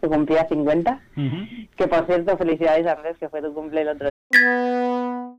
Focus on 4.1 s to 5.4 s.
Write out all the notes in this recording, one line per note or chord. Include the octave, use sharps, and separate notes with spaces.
B3 G#6 A6 B6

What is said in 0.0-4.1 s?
que cumplía 50, que por cierto, felicidades Andrés, que fue tu cumple el otro